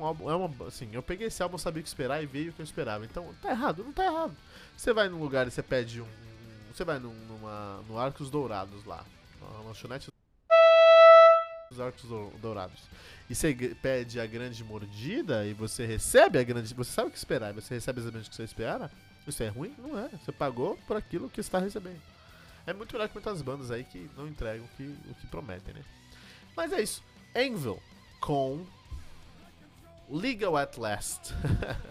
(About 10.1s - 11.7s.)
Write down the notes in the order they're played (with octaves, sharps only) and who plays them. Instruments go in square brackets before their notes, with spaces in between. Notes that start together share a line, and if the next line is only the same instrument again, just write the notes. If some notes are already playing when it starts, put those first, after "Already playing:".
[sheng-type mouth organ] E5